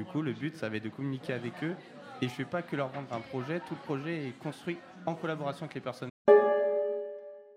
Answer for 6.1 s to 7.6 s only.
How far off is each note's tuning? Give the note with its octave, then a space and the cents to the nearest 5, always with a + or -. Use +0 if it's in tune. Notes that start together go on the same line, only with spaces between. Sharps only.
G#4 +0 D5 +0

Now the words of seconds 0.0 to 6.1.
coup, le but, ça va être de communiquer avec eux. Et je ne fais pas que leur vendre un projet, tout le projet est construit en collaboration avec les personnes